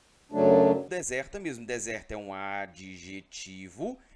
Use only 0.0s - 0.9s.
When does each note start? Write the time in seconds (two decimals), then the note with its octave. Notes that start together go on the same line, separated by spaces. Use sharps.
0.32 F#2 C#3 F#3 A3 D4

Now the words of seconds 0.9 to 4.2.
deserta mesmo. Deserta é um adjetivo,